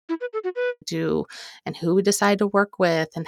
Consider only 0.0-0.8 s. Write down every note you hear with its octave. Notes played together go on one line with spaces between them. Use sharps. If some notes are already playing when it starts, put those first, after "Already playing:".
E4
B4
A4
F#4
B4